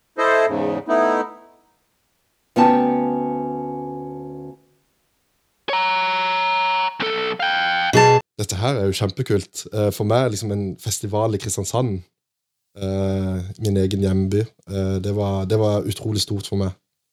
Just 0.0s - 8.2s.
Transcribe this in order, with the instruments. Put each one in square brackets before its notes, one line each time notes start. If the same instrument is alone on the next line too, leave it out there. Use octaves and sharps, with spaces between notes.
[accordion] E4 A4 C5 D#5
E2 G#2 C#3
A3 B3 D#4 E4
[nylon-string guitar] D2 B3 C#4 G5 A5
[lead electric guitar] C#5 A#5
B1 A4
F5 G5
[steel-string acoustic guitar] B2 G#4 A5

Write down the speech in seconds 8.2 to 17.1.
dette her er jo kjempekult. Uh, for meg er liksom en festival i Kristiansand, uh, min egen hjemby, uh, det, var, det, var, utrolig stort for meg.